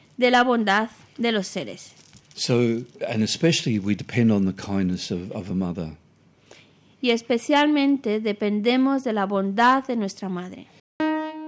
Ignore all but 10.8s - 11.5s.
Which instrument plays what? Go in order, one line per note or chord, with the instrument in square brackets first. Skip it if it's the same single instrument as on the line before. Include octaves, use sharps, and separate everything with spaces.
[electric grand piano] D#4